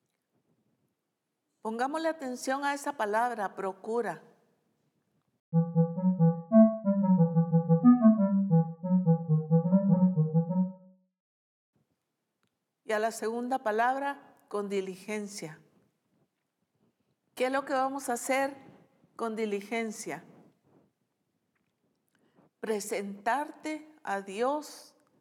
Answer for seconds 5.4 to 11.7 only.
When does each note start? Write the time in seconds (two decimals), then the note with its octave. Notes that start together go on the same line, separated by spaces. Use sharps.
5.52 E3
5.74 E3
5.96 F#3
6.18 E3
6.51 A3
6.84 G3
7.01 F#3
7.17 E3
7.34 E3
7.51 E3
7.67 E3
7.83 B3
8.00 A3
8.17 G3
8.49 E3
8.83 F#3
9.05 E3
9.28 D#3
9.50 E3
9.64 F#3
9.72 G3
9.88 E3
9.93 F#3
10.15 D#3
10.33 E3
10.49 F#3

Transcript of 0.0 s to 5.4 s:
Pongámosle atención a esa palabra, procura.